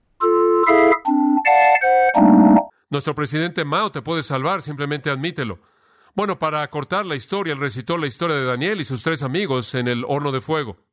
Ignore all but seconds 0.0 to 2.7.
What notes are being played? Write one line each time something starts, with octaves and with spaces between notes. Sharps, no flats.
F4 A4
E4 G#4 A4 E5 F5
C4 D4
D5 F5 F#5 A5
C5 F#5
G3 A3 A#3 C4 D4 D#4